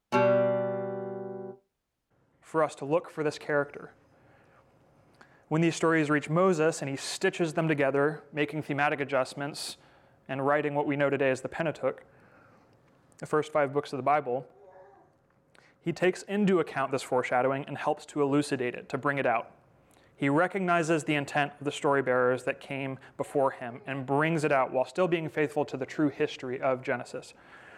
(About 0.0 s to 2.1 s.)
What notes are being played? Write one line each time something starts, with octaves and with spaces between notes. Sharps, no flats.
B2 G3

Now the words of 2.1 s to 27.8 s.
for us to look for this character. When these stories reach Moses and he stitches them together, making thematic adjustments and writing what we know today as the Pentateuch, the first five books of the Bible, he takes into account this foreshadowing and helps to elucidate it, to bring it out. He recognizes the intent of the story bearers that came before him and brings it out while still being faithful to the true history of Genesis.